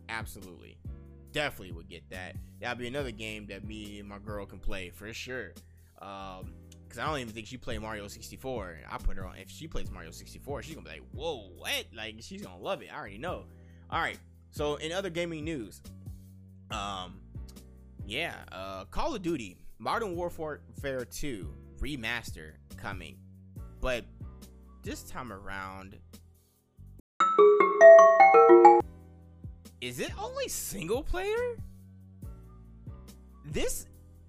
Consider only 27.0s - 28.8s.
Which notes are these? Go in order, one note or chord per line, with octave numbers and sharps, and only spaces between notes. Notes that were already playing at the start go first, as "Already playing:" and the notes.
E6
G#4
G4
E5
C#6
G5
A#4
F4
G#5